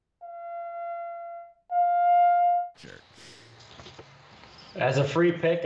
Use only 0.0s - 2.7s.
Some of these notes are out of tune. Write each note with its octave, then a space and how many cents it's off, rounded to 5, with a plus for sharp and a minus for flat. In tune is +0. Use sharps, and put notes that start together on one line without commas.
F5 -35
F5 +10